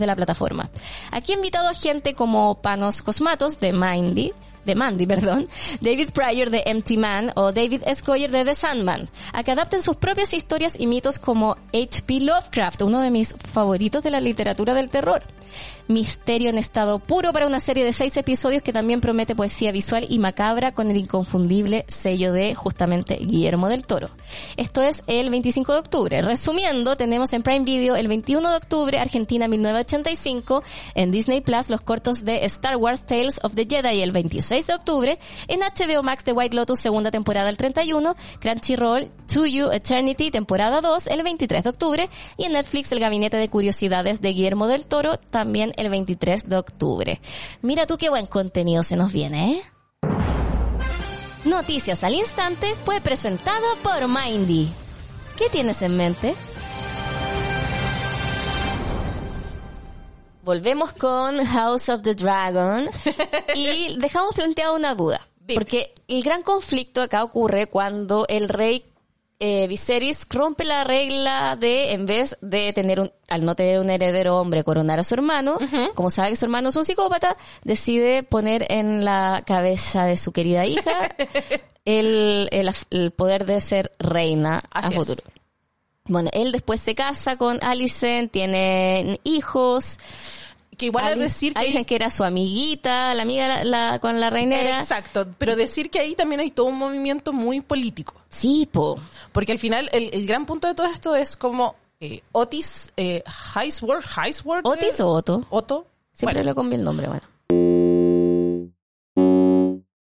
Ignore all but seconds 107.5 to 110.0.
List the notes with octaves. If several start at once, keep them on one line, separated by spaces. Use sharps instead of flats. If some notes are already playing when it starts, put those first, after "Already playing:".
Already playing: F2
F#2